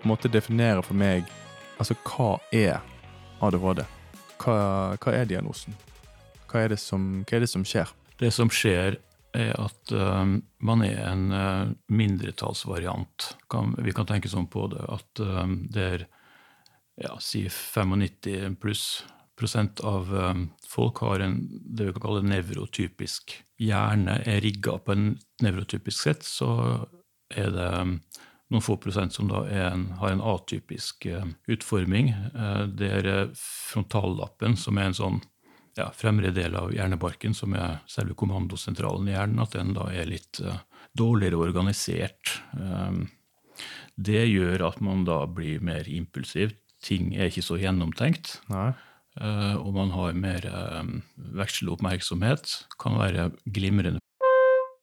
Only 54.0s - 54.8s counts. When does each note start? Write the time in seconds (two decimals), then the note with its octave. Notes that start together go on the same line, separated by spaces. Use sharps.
54.22 C5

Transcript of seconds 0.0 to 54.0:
på en måte definere for meg Altså, hva er ADHD? Hva, hva er diagnosen? Hva er, som, hva er, det som, skjer? Det som skjer, er at uh, man er en uh, mindretallsvariant. Kan, vi kan tenke sånn på det at uh, det er ja, si 95 pluss av folk har en, det vi kan kalle nevrotypisk hjerne, er rigga på en nevrotypisk sett, så er det noen få prosent som da en, har en atypisk utforming. Det er frontallappen som er en sånn ja, fremre del av hjernebarken, som er selve kommandosentralen i hjernen, at den da er litt dårligere organisert. Det gjør at man da blir mer impulsiv. Ting er ikke så gjennomtenkt. Uh, og man har mer um, vekseloppmerksomhet. Kan være glimrende